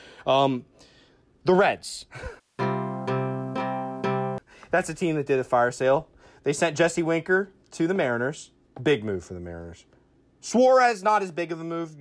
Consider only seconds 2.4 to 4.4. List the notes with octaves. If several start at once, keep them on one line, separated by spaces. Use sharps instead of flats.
C3 G3 C4 F4
C3 G3 C4
C3 G3 C4
C3 G3 C4